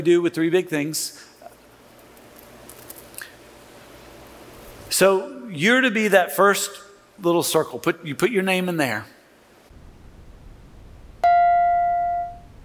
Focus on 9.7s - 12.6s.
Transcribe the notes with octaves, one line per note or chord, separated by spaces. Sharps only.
F5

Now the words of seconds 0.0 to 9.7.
do with three big things. So you're to be that first little circle. Put, you put your name in there.